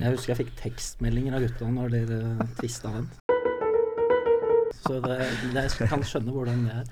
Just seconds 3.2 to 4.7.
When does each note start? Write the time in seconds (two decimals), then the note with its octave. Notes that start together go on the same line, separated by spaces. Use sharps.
3.29 B4
3.45 B4
3.61 A4
3.74 A#4
3.98 A#4
4.10 B4
4.26 A#4
4.42 A4
4.49 A#4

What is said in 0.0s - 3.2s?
Jeg husker jeg fikk tekstmeldinger av gutta når dere uh, tvista den.